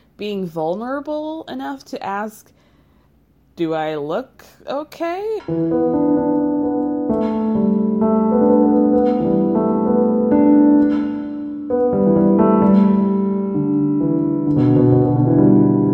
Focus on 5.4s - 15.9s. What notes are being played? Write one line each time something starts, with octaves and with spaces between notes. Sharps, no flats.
E3
B3
D4
D4
B3
A3
G3
A3
B3
D4
B3
B3
B3
E3
G3
A3
B3
D4
B3
G3
E3
G3
A3
G3
D3
E3
D3
B2
B2
B2
B2
D3
E3
G3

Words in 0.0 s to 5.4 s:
being vulnerable enough to ask, "Do I look okay?